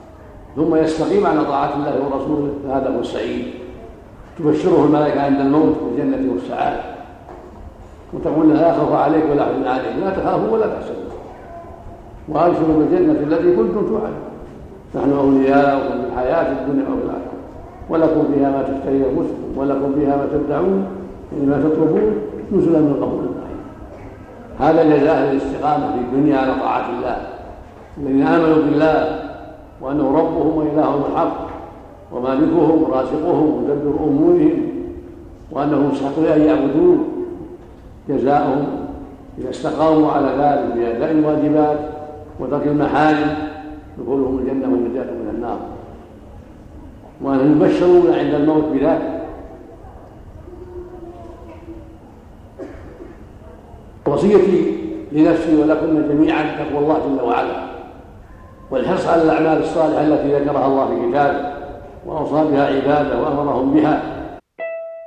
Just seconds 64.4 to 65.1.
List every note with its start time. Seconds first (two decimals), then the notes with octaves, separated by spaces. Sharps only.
64.60 E5